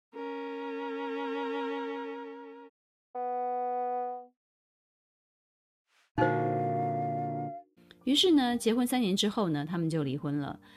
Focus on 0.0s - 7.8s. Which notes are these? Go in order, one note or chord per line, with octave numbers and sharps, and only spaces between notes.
C#4 A#4
B3
A#2 D3 D4 D#4 F#4 A#4 C5 F5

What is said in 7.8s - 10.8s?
于是呢，结婚三年之后呢，他们就离婚了。